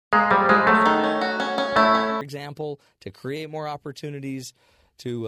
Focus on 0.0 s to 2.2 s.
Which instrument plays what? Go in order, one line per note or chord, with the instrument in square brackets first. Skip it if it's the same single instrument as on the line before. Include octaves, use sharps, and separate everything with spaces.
[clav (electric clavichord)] G#3 [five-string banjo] A#3
[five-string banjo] F3 [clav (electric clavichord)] G3
[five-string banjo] F3 [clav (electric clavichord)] G#3
[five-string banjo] F#3 [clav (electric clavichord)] A3
[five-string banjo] D#3
C#4
F#4
C#4
C#4
[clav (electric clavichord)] A3 [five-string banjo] E4
[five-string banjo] C#4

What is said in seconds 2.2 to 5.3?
example, to create more opportunities to